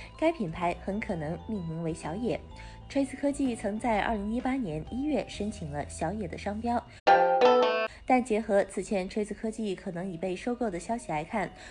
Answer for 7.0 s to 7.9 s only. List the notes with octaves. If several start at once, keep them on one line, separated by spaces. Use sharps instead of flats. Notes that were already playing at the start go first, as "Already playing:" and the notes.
F3 G4 G5
B3 A4
A3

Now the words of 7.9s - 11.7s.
但结合此前锤子科技可能已被收购的消息来看，